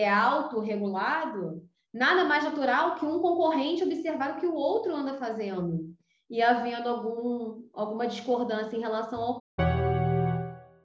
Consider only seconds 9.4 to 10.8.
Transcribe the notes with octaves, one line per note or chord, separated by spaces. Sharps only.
E2 B2 E3 G4 C#5 F#5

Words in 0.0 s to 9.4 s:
é autorregulado, Nada mais natural que um concorrente observar o que o outro anda fazendo e havendo algum, alguma discordância em relação ao